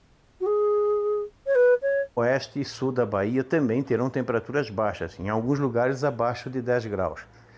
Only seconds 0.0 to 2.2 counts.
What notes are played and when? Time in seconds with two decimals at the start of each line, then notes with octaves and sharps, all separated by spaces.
0.41 F#4
0.46 G#4
1.47 C#5
1.55 B4
1.82 C#5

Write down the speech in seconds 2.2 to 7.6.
oeste e sul da Bahia também terão temperaturas baixas, em alguns lugares abaixo de 10 graus.